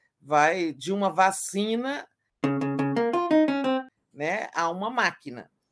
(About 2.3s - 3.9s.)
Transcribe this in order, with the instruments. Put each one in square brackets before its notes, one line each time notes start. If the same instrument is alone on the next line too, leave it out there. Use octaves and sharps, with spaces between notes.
[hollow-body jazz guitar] C#3
C#3
C#3
A#3
F4
D#4
C#4
C4